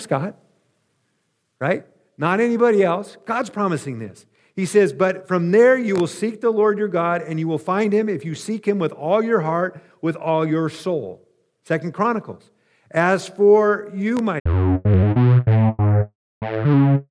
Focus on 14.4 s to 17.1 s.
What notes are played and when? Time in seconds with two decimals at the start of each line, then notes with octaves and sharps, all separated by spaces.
14.45 E2
14.53 F#2
14.85 G#2
14.94 F#2
15.03 G#2
15.16 B2
15.47 A2
15.79 G#2
16.42 A2
16.65 D3
16.73 C#3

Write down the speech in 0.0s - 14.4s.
Scott, right? Not anybody else. God's promising this. He says, But from there you will seek the Lord your God, and you will find him if you seek him with all your heart, with all your soul. Second Chronicles. As for you, my